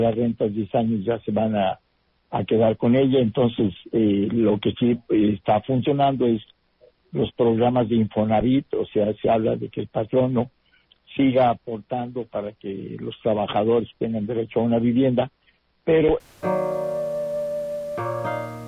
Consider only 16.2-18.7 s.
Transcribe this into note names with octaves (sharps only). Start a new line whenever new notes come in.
D#3 F#3 A#3 D5
A#2 A#3 C#5
D#4 F5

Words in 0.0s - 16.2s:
las rentas 10 años ya se van a, a quedar con ella, entonces eh, lo que sí eh, está funcionando es los programas de Infonavit, o sea, se habla de que el patrono siga aportando para que los trabajadores tengan derecho a una vivienda, pero